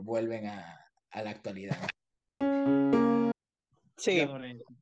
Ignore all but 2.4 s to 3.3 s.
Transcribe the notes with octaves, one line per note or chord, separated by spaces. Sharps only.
C#4
C#3
A#3